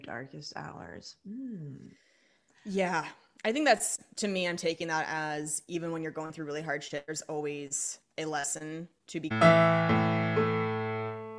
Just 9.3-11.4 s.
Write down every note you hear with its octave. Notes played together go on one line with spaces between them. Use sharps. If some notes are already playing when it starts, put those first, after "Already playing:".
Already playing: A2
E3 E5
A2
A3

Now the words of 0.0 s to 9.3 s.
darkest hours. Mm. Yeah. I think that's to me, I'm taking that as even when you're going through really hard shit, there's always a lesson to be